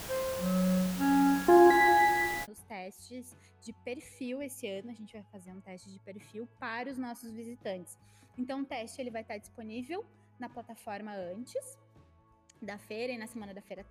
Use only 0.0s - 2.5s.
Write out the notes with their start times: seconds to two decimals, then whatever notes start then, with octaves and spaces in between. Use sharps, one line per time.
0.10 C5
0.38 F#3
0.98 C#4
1.48 F4 G#5
1.70 B6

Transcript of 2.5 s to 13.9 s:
os testes de perfil esse ano. A gente vai fazer um teste de perfil para os nossos visitantes. Então o teste ele vai estar disponível na plataforma antes da feira e na semana da feira